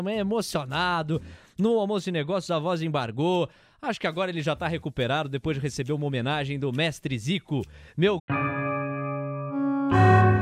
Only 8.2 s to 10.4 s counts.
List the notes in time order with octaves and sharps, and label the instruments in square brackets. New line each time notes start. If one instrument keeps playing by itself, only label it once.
[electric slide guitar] C#3 G#4 D5
[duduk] C#4
[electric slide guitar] E2 F3 [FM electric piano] G#2 [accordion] F#4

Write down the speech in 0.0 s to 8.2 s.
Manhã emocionado, no almoço de negócios a voz embargou. Acho que agora ele já tá recuperado depois de receber uma homenagem do mestre Zico. Meu